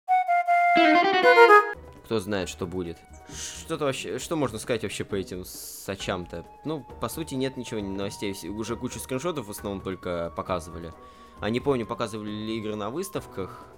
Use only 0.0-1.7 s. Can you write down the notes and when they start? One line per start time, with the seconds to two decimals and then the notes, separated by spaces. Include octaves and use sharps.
0.09 F#5
0.28 F5
0.47 F5
0.77 E4
0.85 D#4
0.95 F4
1.04 G4
1.13 F#4
1.23 F4 B4
1.35 A#4
1.48 G#4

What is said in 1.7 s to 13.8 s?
кто знает, что будет. Что-то вообще, что можно сказать вообще по этим сачам-то? Ну, по сути, нет ничего новостей, уже кучу скриншотов в основном только показывали. А не помню, показывали ли игры на выставках.